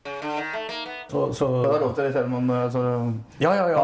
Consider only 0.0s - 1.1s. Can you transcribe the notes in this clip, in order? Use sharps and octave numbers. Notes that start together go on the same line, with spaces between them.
C#3
D3
D#3
A3
A#3
B3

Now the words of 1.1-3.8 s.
Så, så, Det er lov til det selv om han altså, ja, ja, ja.